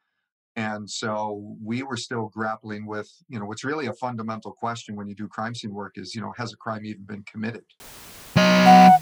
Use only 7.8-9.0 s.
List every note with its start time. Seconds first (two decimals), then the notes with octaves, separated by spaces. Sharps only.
8.36 F#3 D#5
8.66 F#5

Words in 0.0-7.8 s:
And so we were still grappling with, you know, what's really a fundamental question when you do crime scene work is, you know, has a crime even been committed?